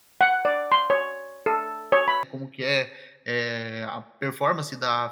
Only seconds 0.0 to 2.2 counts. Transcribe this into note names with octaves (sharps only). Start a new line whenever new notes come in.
F#5
D5
C6
C#5
A4
C#5
B5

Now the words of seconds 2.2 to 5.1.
como que é, é a performance da